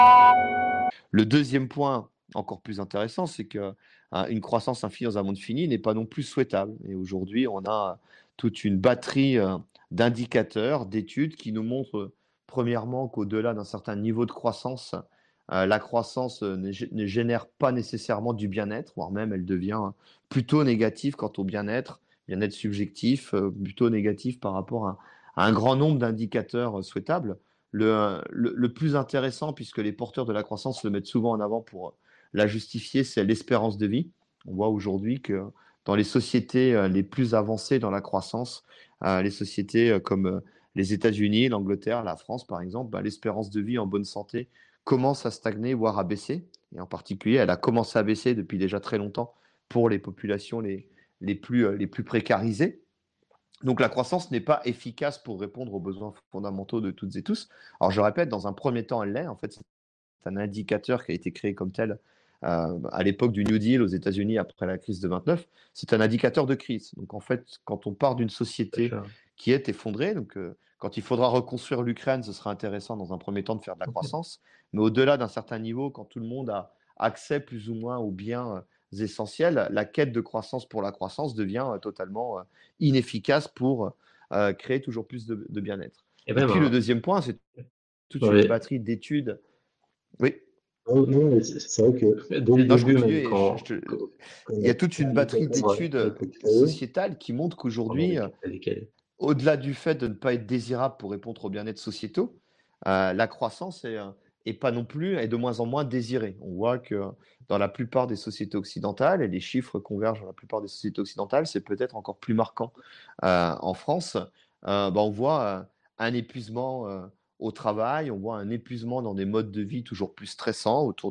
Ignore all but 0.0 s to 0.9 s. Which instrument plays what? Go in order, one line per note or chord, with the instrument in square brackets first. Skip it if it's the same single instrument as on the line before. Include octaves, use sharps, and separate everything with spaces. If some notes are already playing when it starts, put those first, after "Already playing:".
Already playing: [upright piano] F#5 [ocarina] B5